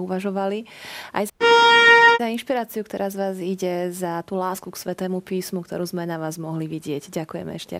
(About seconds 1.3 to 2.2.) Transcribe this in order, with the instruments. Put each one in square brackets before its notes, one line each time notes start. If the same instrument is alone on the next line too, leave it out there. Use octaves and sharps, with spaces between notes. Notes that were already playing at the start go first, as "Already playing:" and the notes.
[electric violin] A#4 A#5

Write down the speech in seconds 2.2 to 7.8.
za inšpiráciu, ktorá z vás ide, za tú lásku k Svetému písmu, ktorú sme na vás mohli vidieť. Ďakujeme ešte